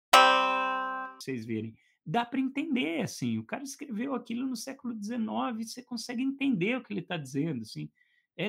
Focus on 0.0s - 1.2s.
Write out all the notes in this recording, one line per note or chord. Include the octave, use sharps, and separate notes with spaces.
G3 C4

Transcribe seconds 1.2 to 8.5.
vocês verem. Dá para entender, assim. O cara escreveu aquilo no século XIX, você consegue entender o que ele está dizendo, assim. É